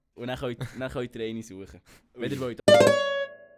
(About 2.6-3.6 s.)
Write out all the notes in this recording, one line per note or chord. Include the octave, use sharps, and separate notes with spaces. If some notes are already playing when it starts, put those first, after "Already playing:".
D5
F5
C5
C#5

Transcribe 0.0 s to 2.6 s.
und dann könnt, dann könnt ihr eine suchen. Wenn ihr wollt.